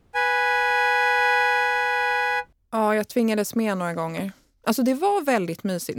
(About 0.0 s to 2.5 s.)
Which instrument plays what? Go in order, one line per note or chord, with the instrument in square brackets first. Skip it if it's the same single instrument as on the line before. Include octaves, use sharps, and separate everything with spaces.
[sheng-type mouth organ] B4 G#5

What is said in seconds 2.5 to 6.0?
Ja, jag tvingades med några gånger. Alltså det var väldigt mysigt.